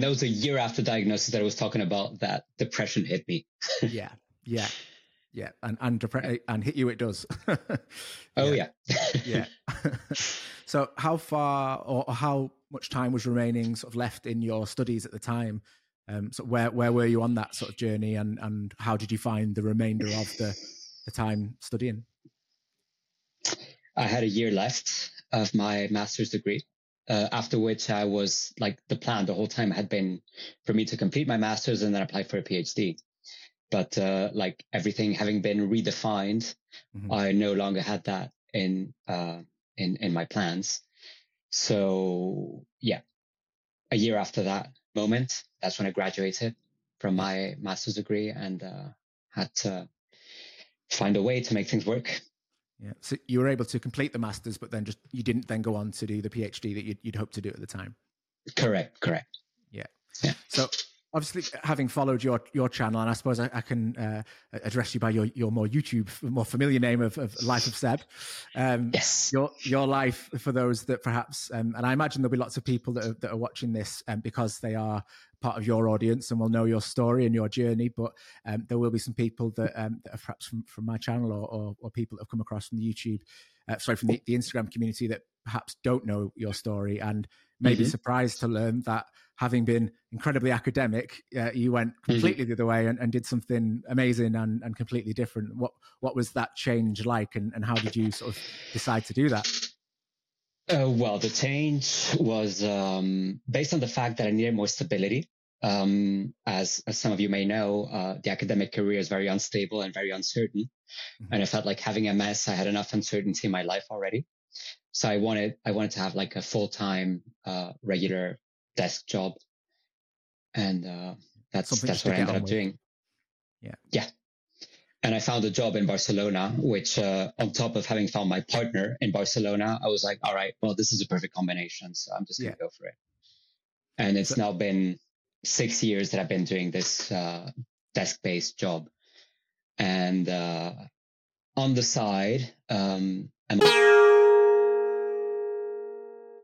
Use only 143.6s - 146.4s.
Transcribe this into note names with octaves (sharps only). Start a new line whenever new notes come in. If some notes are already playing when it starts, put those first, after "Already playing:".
A#3 G#4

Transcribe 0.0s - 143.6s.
that was a year after diagnosis that I was talking about that depression hit me. yeah. Yeah. Yeah. And, and, depre- and hit you, it does. oh, yeah. yeah. so, how far or, or, how much time was remaining sort of left in your studies at the time? Um, so, where, where were you on that sort of journey and, and how did you find the remainder of the, the time studying? I had a year left of my master's degree. Uh, after which I was like the plan the whole time had been for me to complete my master's and then apply for a PhD. But uh, like everything having been redefined, mm-hmm. I no longer had that in uh, in in my plans. So yeah, a year after that moment, that's when I graduated from my master's degree and uh, had to find a way to make things work. Yeah. So you were able to complete the masters, but then just you didn't then go on to do the PhD that you'd, you'd hoped to do at the time. Correct. Correct. Yeah. yeah. So obviously having followed your your channel and i suppose i, I can uh, address you by your your more youtube more familiar name of, of life of seb. Um, yes. your your life for those that perhaps um, and i imagine there'll be lots of people that are, that are watching this um, because they are part of your audience and will know your story and your journey but um, there will be some people that, um, that are perhaps from, from my channel or, or, or people that have come across from the youtube uh, sorry from the, the instagram community that perhaps don't know your story and may mm-hmm. be surprised to learn that having been incredibly academic, uh, you went mm-hmm. completely mm-hmm. the other way and, and, did something amazing and, and completely different. What what was that change like, and, and how did you sort of decide to do that? Uh, well, the change was um, based on the fact that I needed more stability. Um, as, as some of you may know, uh, the academic career is very unstable and very uncertain. Mm-hmm. And I felt like having MS, I had enough uncertainty in my life already. So I wanted, I wanted to have like a full time, uh, regular desk job. And, uh, that's, Something that's what I ended up with. doing. Yeah. Yeah. And I found a job in Barcelona, which, uh, on top of having found my partner in Barcelona, I was like, all right, well, this is a perfect combination. So I'm just going to yeah. go for it. And it's so, now been six years that I've been doing this, uh, desk based job. And, uh, on the side, um, I'm